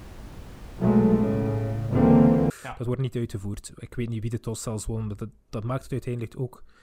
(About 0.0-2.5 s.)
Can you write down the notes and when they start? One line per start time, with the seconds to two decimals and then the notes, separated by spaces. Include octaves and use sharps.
0.79 B1 A#2 F#3 G#3 A3
1.14 A2 C#3
1.92 C#2 D3 E3 A#3 C4